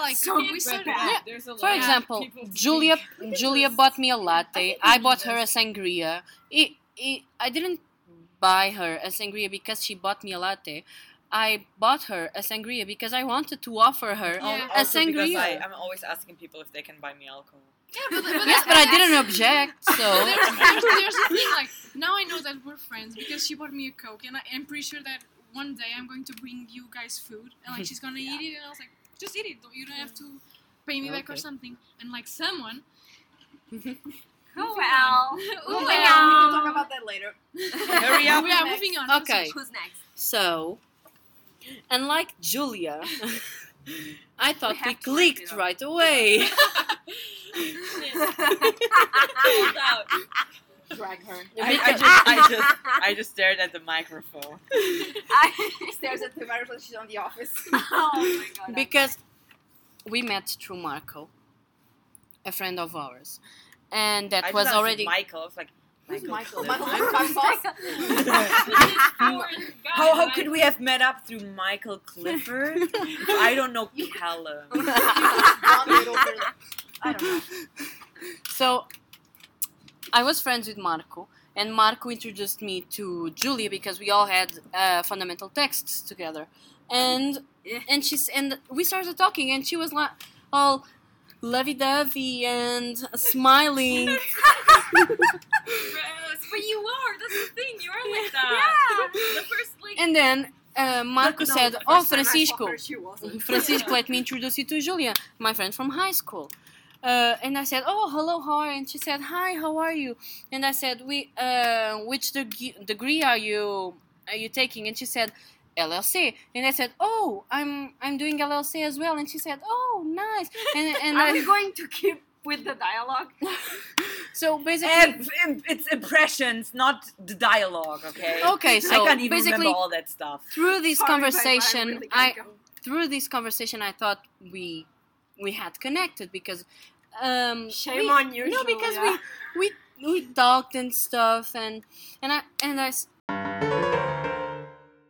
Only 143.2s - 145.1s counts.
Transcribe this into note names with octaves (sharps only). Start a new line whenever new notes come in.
G2
G2
D3 A4
B4 C#5
F3
B4 C#5
D2 A#4 C5
D2
D3 A#4 C5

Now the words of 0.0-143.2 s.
like So we bad. started. Yeah. There's a lot For example, people Julia. Julia bought me a latte. think I bought her a sangria. It, it, I didn't buy her a sangria because she bought me a latte. I bought her a sangria because I wanted to offer her Yeah. a sangria. I'm always asking people if they can buy me alcohol. Yeah, but, but yes, but I didn't object. So there's, there's the thing, like now I know that we're friends because she bought me a coke, and I, I'm pretty sure that one day I'm going to bring you guys food, and like she's gonna eat it, and I was like, just eat it. Don't, you don't have to pay me back or something. And like someone, Oh well. Oh, We well. can talk about that later. Hurry up. we are moving on. Okay. Who's next? so, and like Julia, I thought We we, have to wrap clicked it up. right away. Pulled out. Drag her. I, I just, I just, I just stared at the microphone. I- Stares at the microphone. She's on the office. oh my god. because we met through Marco, a friend of ours, and that I was just asked already. Michael. I was like, Who's Michael. Michael? Michael. How, how could we have met up through Michael Clifford? I don't know Callum. I don't know. So, I was friends with Marco, and Marco introduced me to Julia because we all had uh, fundamental texts together, and Yeah. and she's and we started talking, and she was like all lovey-dovey and smiling. Gross. But you are. That's the thing. You are like that. Yeah. The first like. and then uh, Marco No, said, "Oh, first time I saw Francisco." her, she wasn't. Francisco, let me introduce you to Julia, my friend from high school. Uh, and I said, "Oh, hello, how are you?" And she said, "Hi, how are you?" And I said, "We, uh, which degree, degree are you are you taking?" And she said, "LLC." And I said, "Oh, I'm I'm doing LLC as well." And she said, "Oh, nice." And and Are I, we going to keep with the dialogue? so basically, it's impressions, not the dialogue. Okay. okay, so I can't even basically remember all that stuff. through this Sorry, conversation, really I go. through this conversation, I thought we we had connected because um, Shame we- on you. No, because we we we talked and stuff, and and I and I.